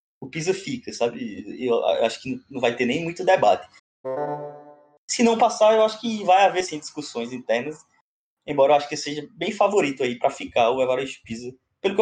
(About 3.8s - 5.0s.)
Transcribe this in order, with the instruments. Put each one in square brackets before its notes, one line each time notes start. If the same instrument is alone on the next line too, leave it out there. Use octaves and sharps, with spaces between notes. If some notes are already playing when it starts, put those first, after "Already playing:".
[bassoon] C3
D3
D3